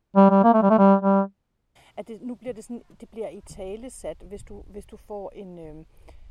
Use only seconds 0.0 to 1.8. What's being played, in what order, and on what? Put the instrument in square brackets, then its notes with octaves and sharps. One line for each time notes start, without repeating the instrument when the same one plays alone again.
[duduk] G3
G3
A#3
A3
G3
A3
G3
G3